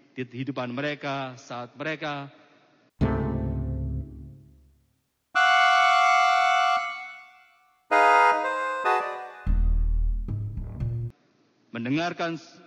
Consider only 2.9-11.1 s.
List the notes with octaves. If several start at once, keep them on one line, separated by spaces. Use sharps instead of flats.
C#2 G#2 C3 A3
F5 F#5 C#6 D6 E6 F#6
D#4 G#4 B4 D#5 F5
C5
F#4 G#4 B4 D#5 A5 D#6
D5
D#1 D#4
G#2
D1
A#2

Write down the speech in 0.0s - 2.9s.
di kehidupan mereka saat mereka